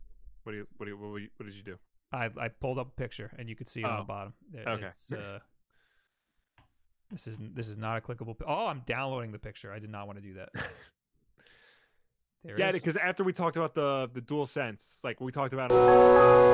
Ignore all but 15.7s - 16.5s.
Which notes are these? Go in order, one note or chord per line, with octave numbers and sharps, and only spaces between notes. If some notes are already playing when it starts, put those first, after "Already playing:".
Already playing: B2 F#3 F#4 B4
B3 A4 C#5
B2 G#4 B4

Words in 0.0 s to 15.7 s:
What do you what do you, what, you- what did you do? I I pulled up a picture and you could see it on the Oh. bottom. There- Okay. It's, uh, this is this is not a clickable. Oh, I'm downloading the picture. I did not want to do that. There yeah, because after we talked about the the Dual Sense, like we talked about